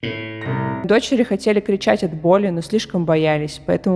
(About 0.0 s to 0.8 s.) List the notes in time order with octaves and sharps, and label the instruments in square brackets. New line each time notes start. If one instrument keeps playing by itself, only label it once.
[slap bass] A2
[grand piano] C2 A#6